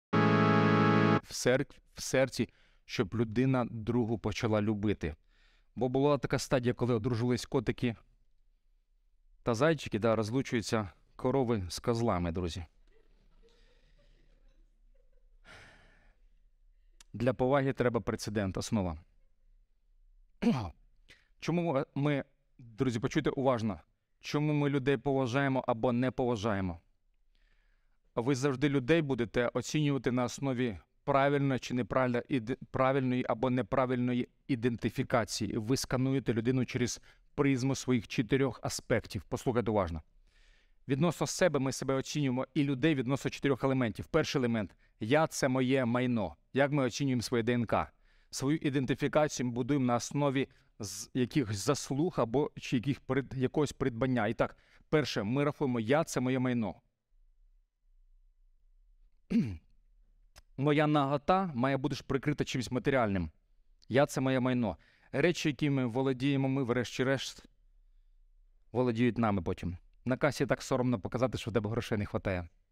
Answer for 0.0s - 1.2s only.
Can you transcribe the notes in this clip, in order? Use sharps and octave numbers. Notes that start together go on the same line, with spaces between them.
A2 E3 G#3 C#4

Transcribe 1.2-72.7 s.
в, сер, в серці, щоб людина другу почала любити. Бо була така стадія, коли одружились котики та зайчики, да, розлучуються корови з козлами, друзі. Для поваги треба прецедент, основа. Чому ми, друзі, почуйте уважно, чому ми людей поважаємо або не поважаємо? Ви завжди людей будете оцінювати на основі правильної чи неправильної правильної або неправильної ідентифікації. Ви скануєте людину через призму своїх чотирьох аспектів. Послухайте уважно. Відносно себе ми себе оцінюємо і людей відносно чотирьох елементів. Перший елемент я це моє майно. Як ми оцінюємо своє ДНК? Свою ідентифікацію ми будуємо на основі з якихось заслуг або чи яких якогось придбання. І так, перше, ми рахуємо, я це моє майно. Моя нагота має бути прикрита чимось матеріальним. Я це моє майно. Речі, які ми володіємо, ми, врешті-решт, володіють нами потім. На касі так соромно показати, що в тебе грошей не вистачає.